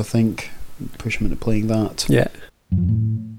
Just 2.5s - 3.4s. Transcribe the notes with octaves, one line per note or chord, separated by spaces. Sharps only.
F#2
F3
F2
A2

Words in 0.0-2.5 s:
I think push him into playing that, Yeah,